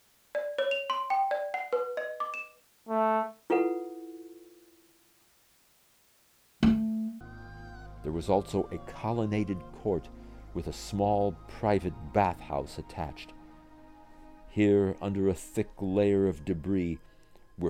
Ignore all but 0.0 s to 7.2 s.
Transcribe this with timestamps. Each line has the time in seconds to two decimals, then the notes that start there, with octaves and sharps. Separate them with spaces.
0.35 D5
0.59 C#5
0.71 F7
0.90 C6
1.10 G5
1.31 D5
1.54 F#5
1.73 B4
1.97 D#5
2.20 D6
2.34 E7
2.89 A3
3.50 E4 F4 A4 B4 F#5
6.63 A3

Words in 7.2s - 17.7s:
There was also a colonnaded court with a small private bathhouse attached. Here, under a thick layer of debris, were